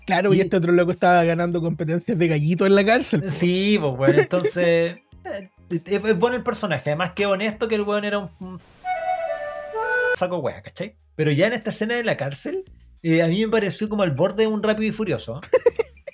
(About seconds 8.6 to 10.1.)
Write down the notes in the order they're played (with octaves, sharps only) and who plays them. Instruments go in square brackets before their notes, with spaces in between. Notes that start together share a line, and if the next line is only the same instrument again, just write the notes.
[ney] F#5
E5
F#5
E5
D5
A4
B4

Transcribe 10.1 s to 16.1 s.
saco wea, ¿cachai? Pero ya en esta escena de la cárcel, eh, a mí me pareció como al borde de un rápido y furioso.